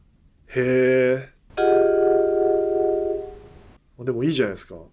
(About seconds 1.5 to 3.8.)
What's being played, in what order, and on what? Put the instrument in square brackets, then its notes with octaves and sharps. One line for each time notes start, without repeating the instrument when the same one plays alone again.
[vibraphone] F4 G4 G#4 D#5 F#5